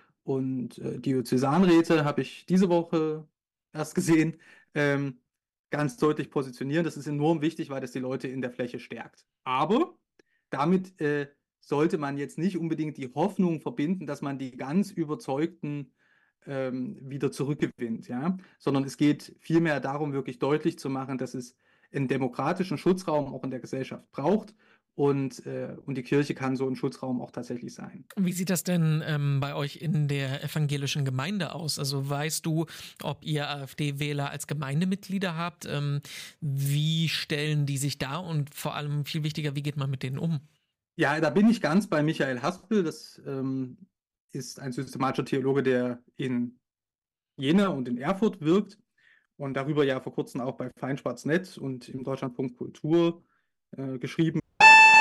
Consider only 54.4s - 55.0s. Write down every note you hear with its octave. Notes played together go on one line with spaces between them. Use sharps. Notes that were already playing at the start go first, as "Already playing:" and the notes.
A5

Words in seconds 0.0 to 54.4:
und äh, Diözesanräte habe ich diese Woche erst gesehen, ähm, ganz deutlich positionieren. Das ist enorm wichtig, weil das die Leute in der Fläche stärkt. Aber damit äh, sollte man jetzt nicht unbedingt die Hoffnung verbinden, dass man die ganz überzeugten ähm, wieder zurückgewinnt, ja, sondern es geht vielmehr darum, wirklich deutlich zu machen, dass es einen demokratischen Schutzraum auch in der Gesellschaft braucht und, äh, und die Kirche kann so ein Schutzraum auch tatsächlich sein. Wie sieht das denn ähm, bei euch in der evangelischen Gemeinde aus? Also weißt du, ob ihr AfD-Wähler als Gemeindemitglieder habt? Ähm, wie stellen die sich da und vor allem viel wichtiger, wie geht man mit denen um? Ja, da bin ich ganz bei Michael Haspel. Das ähm, ist ein systematischer Theologe, der in Jena und in Erfurt wirkt und darüber ja vor kurzem auch bei Feinschwarz.net und im Deutschlandpunkt Kultur äh, geschrieben